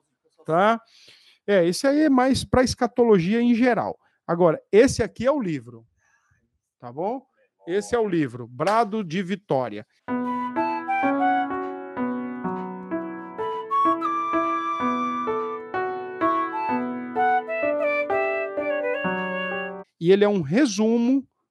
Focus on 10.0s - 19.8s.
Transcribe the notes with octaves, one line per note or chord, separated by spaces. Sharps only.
B3
B5
E4 A5
G5
C#4
F#5
F#4
B3
F#3
E4
A4 B5
C#6
E4
E6
D6
E4
B3
A4
F#4
E4 C#6
A5
B3
A4 F#5
E5
D4
E5
D5
G4 E5
D4 D5
C#5
B4
C#5
F#3
G4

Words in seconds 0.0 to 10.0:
Tá? É, esse aí é mais para escatologia em geral. Agora, esse aqui é o livro. Tá bom? Esse é o livro, Brado de Vitória.